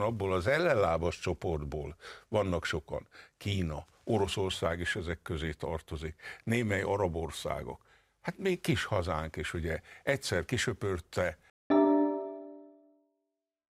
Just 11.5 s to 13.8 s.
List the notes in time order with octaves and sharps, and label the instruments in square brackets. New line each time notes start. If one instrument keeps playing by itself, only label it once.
[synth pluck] D4 G4 D5 E5 A#5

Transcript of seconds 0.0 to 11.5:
abból az ellenlábas csoportból vannak sokan. Kína, Oroszország is ezek közé tartozik, némely arab országok. Hát még kis hazánk is, ugye, egyszer kisöpörte